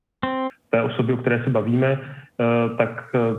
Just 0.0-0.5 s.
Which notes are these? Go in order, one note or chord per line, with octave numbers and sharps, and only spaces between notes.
C4